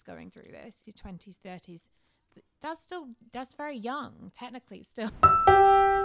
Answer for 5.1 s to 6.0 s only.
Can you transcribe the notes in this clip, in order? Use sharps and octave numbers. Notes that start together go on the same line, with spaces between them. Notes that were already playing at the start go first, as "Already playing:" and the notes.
E6
G4